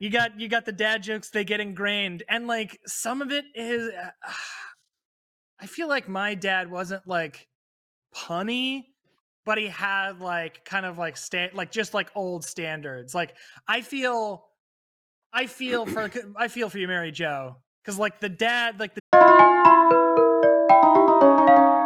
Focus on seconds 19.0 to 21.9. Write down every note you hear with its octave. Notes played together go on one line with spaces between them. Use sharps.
F4 D#5
E4
F4
G#5
E4 B5
B4
A#4
D5
E4 G5
D#4
E4 G4
D#4
C#4 C#5
D#4
F5
C#4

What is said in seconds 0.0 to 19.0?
You got you got the dad jokes they get ingrained and like some of it is uh, I feel like my dad wasn't like punny, but he had like kind of like sta- like just like old standards. Like I feel, I feel for I feel for you, Mary Jo, because like the dad, like the